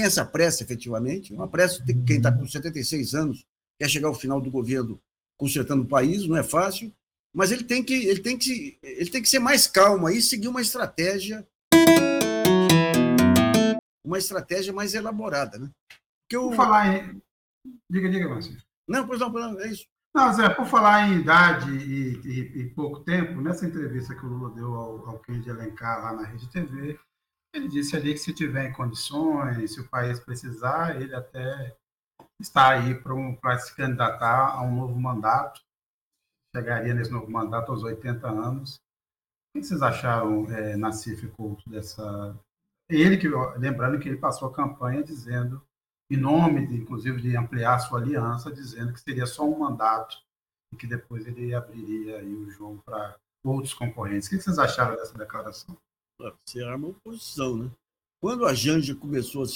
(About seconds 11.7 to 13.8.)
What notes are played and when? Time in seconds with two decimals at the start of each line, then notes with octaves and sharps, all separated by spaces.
11.72 E4
11.87 E4
11.96 C#4
12.21 A3
12.45 F#3
12.69 E3
12.94 B2
13.18 F#2
13.36 A2
13.54 A3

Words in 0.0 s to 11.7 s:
essa pressa, efetivamente. Uma pressa, quem está com 76 anos, quer chegar ao final do governo consertando o país, não é fácil. Mas ele tem que, ele tem que, ele tem que ser mais calmo aí, seguir uma estratégia,